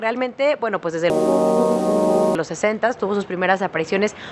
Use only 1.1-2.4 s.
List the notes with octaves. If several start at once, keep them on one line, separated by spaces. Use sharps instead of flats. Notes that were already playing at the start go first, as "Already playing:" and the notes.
Already playing: D#2 D#3 F#3
C#4
B3
G#3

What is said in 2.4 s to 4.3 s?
los 60 tuvo sus primeras apariciones